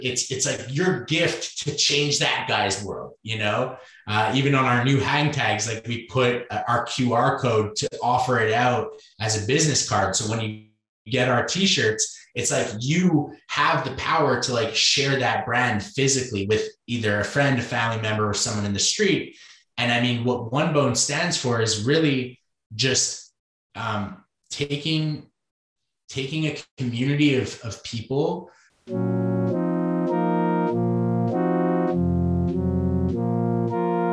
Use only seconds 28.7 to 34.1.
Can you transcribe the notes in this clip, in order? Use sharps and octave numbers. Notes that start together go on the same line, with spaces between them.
A#2 F#3 C#4
F3 C4 D#4
F3 A#3 D#4 A#4
A#2 F3 A#3
F3 C4 D#4 F#4
F2 C3 F3
F2 C3 F#3
A#2 F3 A#3
F3 A#3 F4 A#4